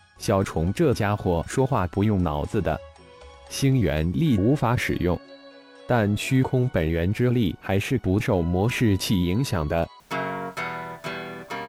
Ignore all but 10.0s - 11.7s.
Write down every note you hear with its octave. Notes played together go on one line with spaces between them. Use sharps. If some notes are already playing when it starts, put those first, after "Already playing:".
F#2 C#3 F#3 A#3
E2 B2 G3 B3
E2 B2 G3 B3
B2 G3 A#3 C#4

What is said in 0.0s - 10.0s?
小虫这家伙说话不用脑子的，星元力无法使用，但虚空本源之力还是不受魔士气影响的。